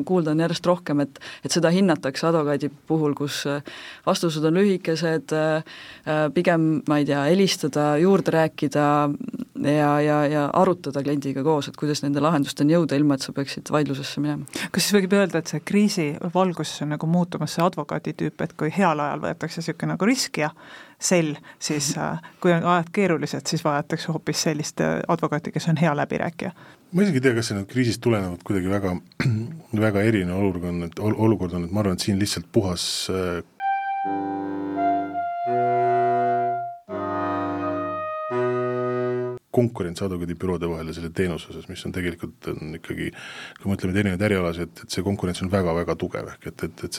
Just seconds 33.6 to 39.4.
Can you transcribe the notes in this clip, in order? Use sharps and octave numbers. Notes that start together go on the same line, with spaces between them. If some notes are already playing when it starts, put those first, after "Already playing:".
Already playing: G5
G2 F3
F5
F5
B2
G2 F3 D#5
B2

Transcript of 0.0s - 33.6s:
kuulda on järjest rohkem, et et seda hinnatakse advokaadi puhul, kus äh, vastused on lühikesed, äh, äh, pigem ma ei tea, helistada, juurde rääkida ja, ja, ja arutada kliendiga koos, et kuidas nende lahendusteni jõuda, ilma et sa peaksid vaidlusesse minema. kas siis võib öelda, et see kriisi valguses on nagu muutumas see advokaadi tüüp, et kui heal ajal võetakse niisugune nagu risk ja sell, siis äh, kui on ajad keerulised, siis vajatakse hoopis sellist äh, advokaati, kes on hea läbirääkija. ma isegi ei tea, kas see nüüd kriisist tulenevalt kuidagi väga, väga erinev olukord on, et olukord on, et ma arvan, et siin lihtsalt puhas äh,